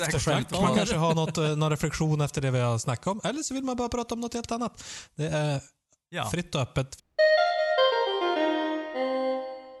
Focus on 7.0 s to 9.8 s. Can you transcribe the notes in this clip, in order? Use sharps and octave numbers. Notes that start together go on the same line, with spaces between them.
D#5
F5
D#5
C5
A#4
G4
F4
D#4
C4